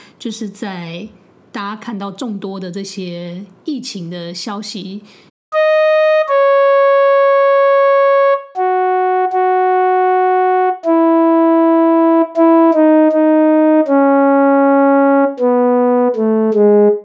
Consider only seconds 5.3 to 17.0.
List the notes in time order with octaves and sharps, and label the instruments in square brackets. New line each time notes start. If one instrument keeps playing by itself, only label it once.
[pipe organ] D#5
C#5
F#4
F#4
E4
E4
D#4
D#4
C#4
B3
A3
G#3